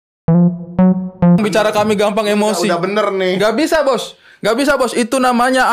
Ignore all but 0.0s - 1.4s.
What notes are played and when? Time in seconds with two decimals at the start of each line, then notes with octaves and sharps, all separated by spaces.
0.28 E3
0.34 F3
0.79 F#3
1.22 F3